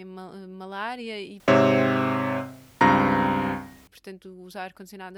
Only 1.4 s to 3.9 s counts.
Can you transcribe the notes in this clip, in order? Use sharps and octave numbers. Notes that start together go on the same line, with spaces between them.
G#2 C3 C4 C#5 E5
C#2 G2 C4 A#5 A#6